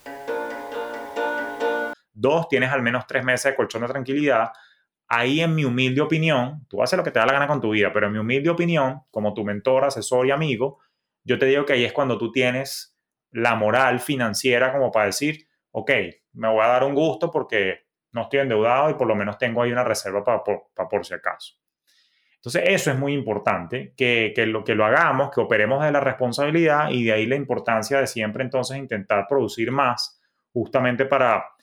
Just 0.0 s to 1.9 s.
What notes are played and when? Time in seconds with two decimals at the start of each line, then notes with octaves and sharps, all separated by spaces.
0.06 C#3
0.28 F3 A#3 D4
0.50 C#3
0.72 F3 A#3 D4
0.94 C#3
1.16 F3 A#3 D4
1.38 C#3
1.60 F3 A#3 D4